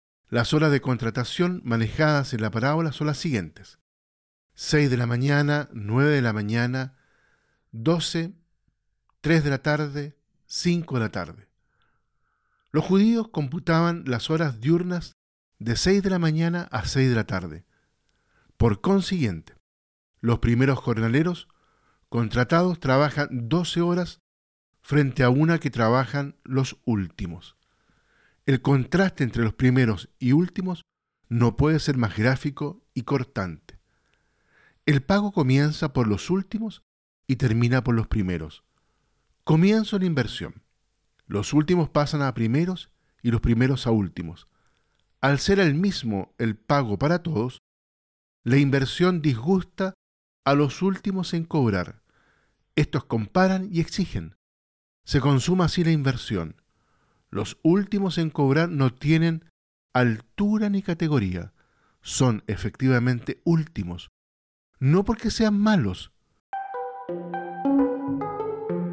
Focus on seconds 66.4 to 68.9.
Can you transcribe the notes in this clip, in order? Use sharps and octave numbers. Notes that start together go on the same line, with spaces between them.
G5
B4
F3
G5
C#4
B4
G#1
G#4
A4
F3